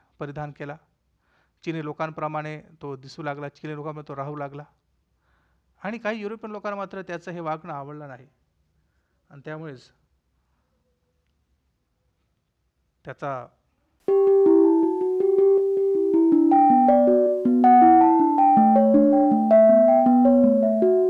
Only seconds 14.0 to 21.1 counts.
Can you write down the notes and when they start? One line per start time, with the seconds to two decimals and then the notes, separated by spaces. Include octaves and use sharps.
14.08 G4
14.27 G4
14.46 E4
14.64 A5
14.83 F#4
15.01 F#4
15.20 G4
15.38 G4
15.58 G4
15.77 G4
15.95 E4
16.14 E4
16.32 D4
16.51 G5
16.70 B3
16.88 D5
17.07 F#4
17.26 F#4
17.45 B3
17.64 F#5
17.82 E4
18.01 A5
18.19 D4
18.38 G5
18.57 A3
18.76 C#5
18.94 D4
19.13 G5
19.31 A3
19.51 E5
19.69 B3
19.88 G5
20.06 B3
20.25 C#5
20.44 A3
20.63 E5
20.82 F#4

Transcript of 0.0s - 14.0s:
परिधान केला. चिनी लोकांप्रमाणे तो दिसू लागला चिनी लोकांमध्ये तो राहू लागला. आणि काही युरोपियन लोकांना मात्र त्याचं हे वागणं आवडलं नाही. आणि त्यामुळेच त्याचा